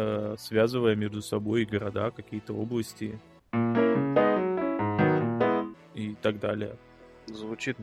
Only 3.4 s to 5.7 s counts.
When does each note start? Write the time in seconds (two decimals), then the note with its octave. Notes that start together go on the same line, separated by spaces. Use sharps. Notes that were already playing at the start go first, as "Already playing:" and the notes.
3.53 A#2
3.75 A#3 C#4 E4 A#4
3.95 C#3
4.16 G#3 B3 D#4 G#4
4.36 F#3
4.57 C#4 E4
4.79 G#2
4.99 D#3 F#3 B3
5.21 A#2
5.40 G#3 B3 E4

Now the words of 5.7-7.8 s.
и так далее. Звучит Вот.